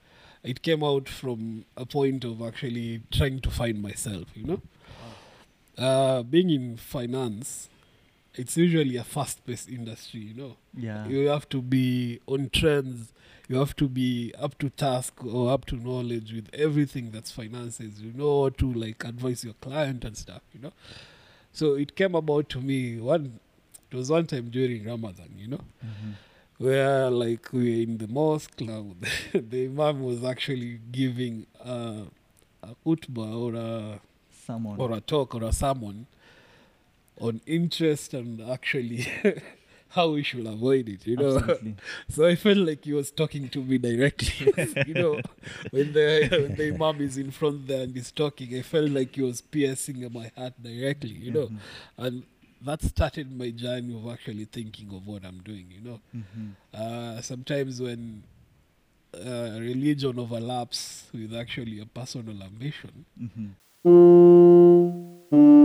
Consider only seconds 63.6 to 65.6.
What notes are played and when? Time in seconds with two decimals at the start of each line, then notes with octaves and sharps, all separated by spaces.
63.86 F3
65.33 D3